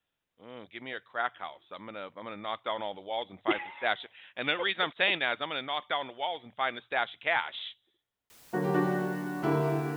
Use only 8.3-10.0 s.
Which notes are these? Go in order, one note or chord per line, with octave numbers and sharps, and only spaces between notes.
D3 F#3 A#3 F#4
G4
D4 F#4
D3 A#3 E4 G4